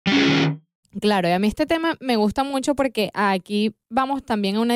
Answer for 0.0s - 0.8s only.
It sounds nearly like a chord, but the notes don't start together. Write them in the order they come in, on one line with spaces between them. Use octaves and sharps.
G3 C#4 G#4 F4 D#3